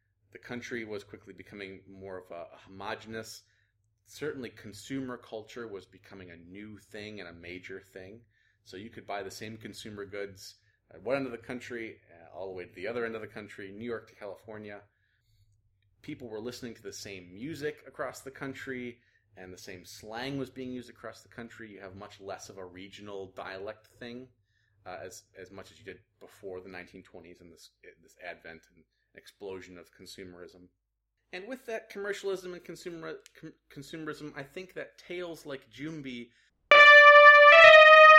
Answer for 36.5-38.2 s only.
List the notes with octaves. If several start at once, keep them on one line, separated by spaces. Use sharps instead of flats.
D5
E5
D#5